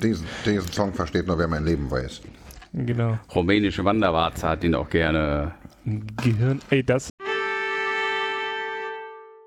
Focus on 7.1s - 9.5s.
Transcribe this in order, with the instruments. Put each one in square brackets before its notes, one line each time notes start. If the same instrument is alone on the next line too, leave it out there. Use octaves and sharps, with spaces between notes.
[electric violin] G4 A4